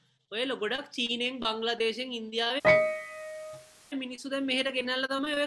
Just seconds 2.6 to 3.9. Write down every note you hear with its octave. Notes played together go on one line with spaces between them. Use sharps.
D#5 B6 C#7